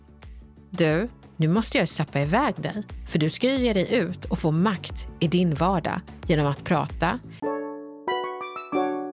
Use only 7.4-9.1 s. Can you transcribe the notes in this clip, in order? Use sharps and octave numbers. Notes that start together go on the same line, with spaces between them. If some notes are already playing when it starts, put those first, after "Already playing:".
D4 A4 C#5 A5
F#4 B4 B5
C#6
D6
E6
D4 F#4 C#5 D6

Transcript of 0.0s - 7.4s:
Du, nu måste jag släppa iväg dig, för du ska ju ge dig ut och få makt i din vardag genom att prata,